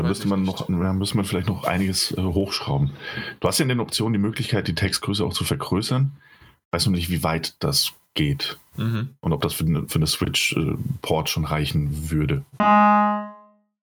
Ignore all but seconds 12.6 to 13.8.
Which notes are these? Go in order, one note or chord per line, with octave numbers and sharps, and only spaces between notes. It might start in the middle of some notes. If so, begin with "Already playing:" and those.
Already playing: G#3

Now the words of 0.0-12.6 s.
Da müsste man noch, da müsste man vielleicht noch einiges äh, hochschrauben. Du hast ja in den Optionen die Möglichkeit, die Textgröße auch zu vergrößern. Weiß noch nicht, wie weit das geht. Mhm. Und ob das für, eine, für eine Switch-Port schon reichen würde.